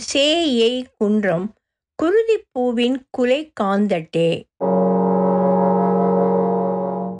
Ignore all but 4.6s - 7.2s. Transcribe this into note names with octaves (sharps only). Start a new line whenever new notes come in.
F#2 A#2 C#3 F#3